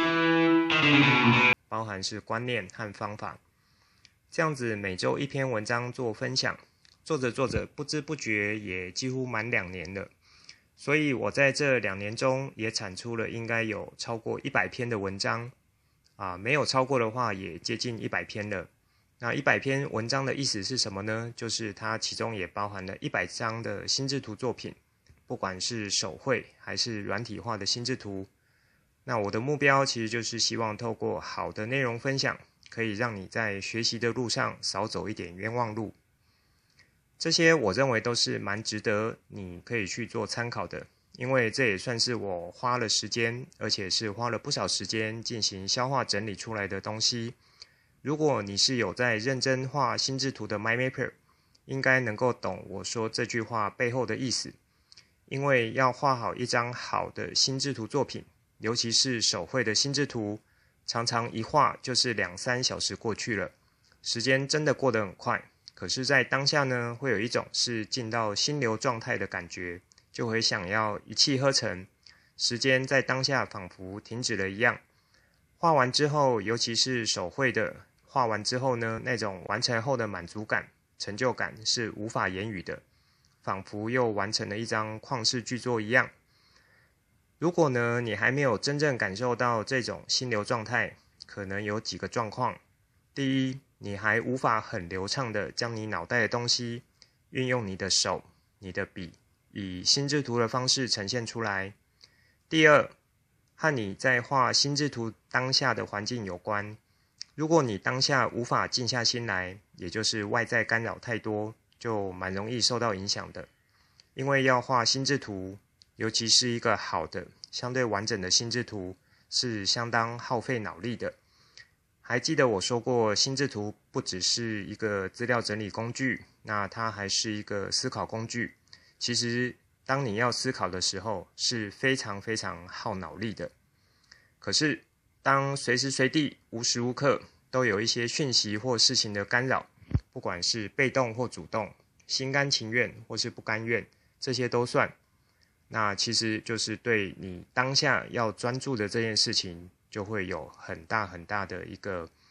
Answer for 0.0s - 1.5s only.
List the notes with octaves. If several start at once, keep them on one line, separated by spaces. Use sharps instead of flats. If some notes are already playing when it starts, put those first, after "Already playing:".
Already playing: E3
D#3
D3
C#3
B2
A#2
B2